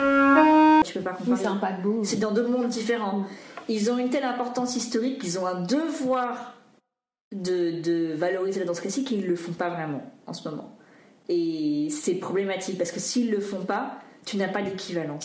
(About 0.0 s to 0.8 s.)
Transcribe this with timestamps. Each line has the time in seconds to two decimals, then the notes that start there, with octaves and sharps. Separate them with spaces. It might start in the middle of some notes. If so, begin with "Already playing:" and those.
Already playing: C#4
0.36 D#4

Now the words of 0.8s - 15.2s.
Tu peux pas Oui, comparer. c'est un paquebot. C'est dans deux mondes différents. Ils ont une telle importance historique qu'ils ont un devoir de, de valoriser la danse classique et ils le font pas vraiment en ce moment. Et c'est problématique parce que s'ils le font pas, tu n'as pas d'équivalence.